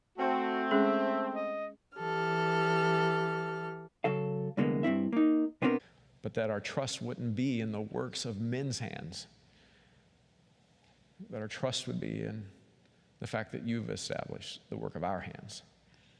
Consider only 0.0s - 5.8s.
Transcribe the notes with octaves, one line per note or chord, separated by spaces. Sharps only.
A3 C4 F#4
G#3 C#4 G#4 E5
D#5
E3 G4 A4 F6
C#3 F#3 A4 F5
C2 F2 D3 G#3 A#3 B3
G2 C4 E4 E5
A#3 D#4
B2 B3 C4 D4 F4 A#4